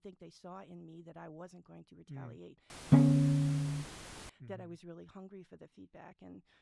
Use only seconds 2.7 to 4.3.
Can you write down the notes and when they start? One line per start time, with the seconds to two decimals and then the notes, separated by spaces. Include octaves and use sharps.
2.92 D3 B3 C#4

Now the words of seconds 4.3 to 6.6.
that I Mhm. was really hungry for the feedback. And